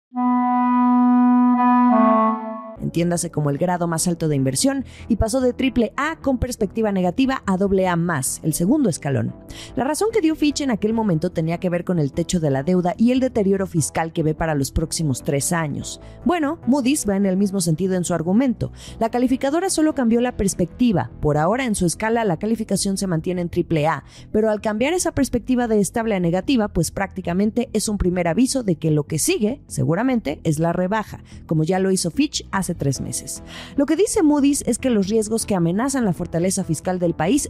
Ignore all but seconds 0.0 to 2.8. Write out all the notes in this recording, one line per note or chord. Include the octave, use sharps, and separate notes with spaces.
B3
B3
A3